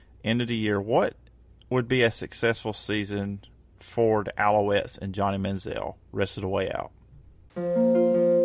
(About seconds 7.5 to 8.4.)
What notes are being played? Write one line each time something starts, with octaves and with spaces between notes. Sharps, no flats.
F3
A#3
F4
F3